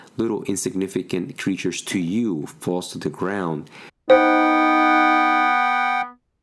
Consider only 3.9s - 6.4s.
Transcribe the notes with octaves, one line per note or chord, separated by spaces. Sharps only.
B3 D#4 C5 F#5 G5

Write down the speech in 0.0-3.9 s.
little insignificant creatures to you falls to the ground,